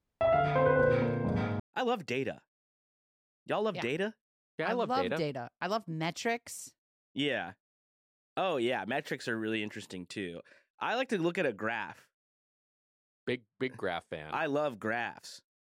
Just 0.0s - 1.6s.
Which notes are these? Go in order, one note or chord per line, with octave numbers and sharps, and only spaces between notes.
E5
D3 F5
C4 C5
B4
A#2 C5
A#3
G#2